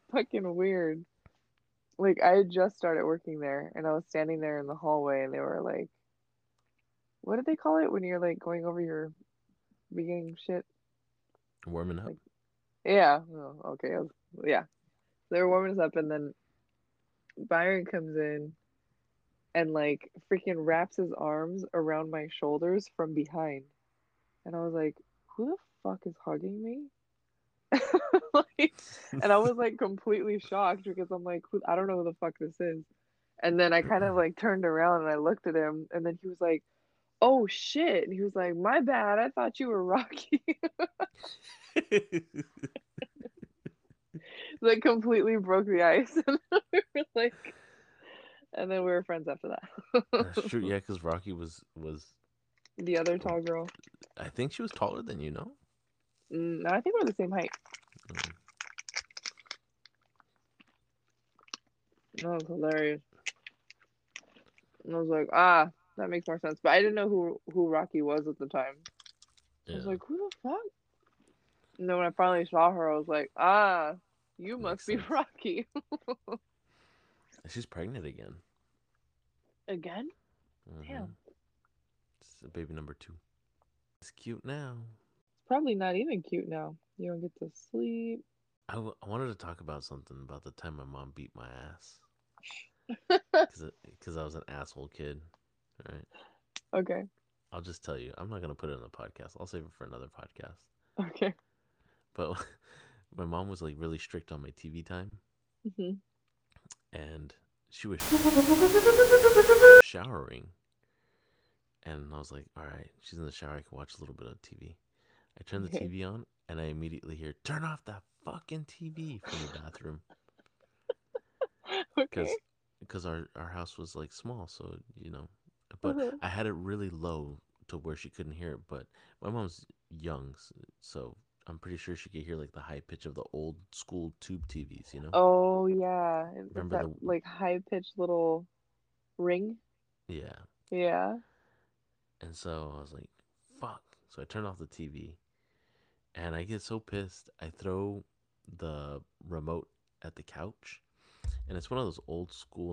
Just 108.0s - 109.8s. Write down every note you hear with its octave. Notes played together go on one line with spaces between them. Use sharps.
D#4
D#4
C#4
D#4
F#4
G#4
A#4
B4
B4
A#4
G#4
A#4
B4